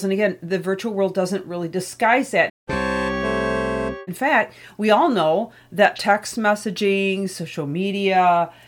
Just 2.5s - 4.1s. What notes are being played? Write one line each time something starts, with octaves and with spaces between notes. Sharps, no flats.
C2 C3 G4 C5 C#5 A5
A3 C5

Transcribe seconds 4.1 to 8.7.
In fact, we all know that text messaging, social media,